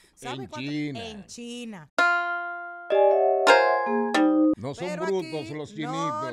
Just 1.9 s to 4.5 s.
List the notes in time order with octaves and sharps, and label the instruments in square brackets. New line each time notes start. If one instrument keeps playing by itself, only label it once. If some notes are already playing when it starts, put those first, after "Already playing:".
[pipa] F4 [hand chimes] F6
[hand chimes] G4 D#5 [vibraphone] D5 G#5
[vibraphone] C#5 E5 F#5
[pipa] F4 A#4 C5 [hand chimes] G#5 G#6
[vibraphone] A#3 G#4
[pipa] G3 [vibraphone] D#4 C5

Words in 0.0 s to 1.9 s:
¿Sabe En cuánto? China. En China.